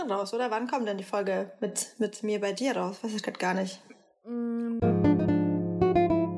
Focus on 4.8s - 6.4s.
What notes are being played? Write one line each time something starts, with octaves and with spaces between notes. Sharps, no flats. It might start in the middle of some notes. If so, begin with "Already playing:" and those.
G#2 F3 G#3 A#3
D4
D#4
D4
F#4
F4
E4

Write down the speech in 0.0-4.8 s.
raus, oder? Wann kommt denn die Folge mit, mit mir bei dir raus? Weiß ich gerade gar nicht. Mm,